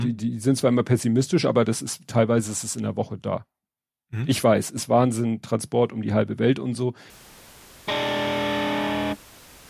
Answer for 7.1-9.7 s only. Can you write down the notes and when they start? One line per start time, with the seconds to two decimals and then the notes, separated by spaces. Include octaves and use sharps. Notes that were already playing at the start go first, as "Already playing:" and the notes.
7.88 G#3 D4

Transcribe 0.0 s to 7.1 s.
die, die sind zwar immer pessimistisch, aber das ist teilweise ist es in der Woche da. Mhm. Ich weiß, ist Wahnsinn, Transport um die halbe Welt und so,